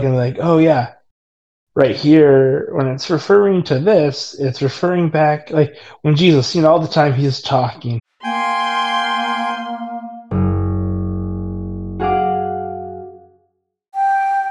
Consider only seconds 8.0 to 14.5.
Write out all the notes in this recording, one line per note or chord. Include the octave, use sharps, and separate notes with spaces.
A#3 G5 G#5 C6
F#1
F#4 G#4 F5 F#5 D6
G5